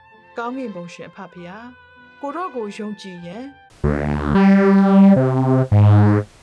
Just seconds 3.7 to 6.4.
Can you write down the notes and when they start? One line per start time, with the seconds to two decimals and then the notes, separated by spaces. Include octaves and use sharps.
3.84 D2
4.35 G3
5.16 C3
5.72 G#2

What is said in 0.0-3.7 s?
ကောင်းကင်ဘုံရှင်အဖဖျားကိုတော့ကိုယုံကြည်ရန်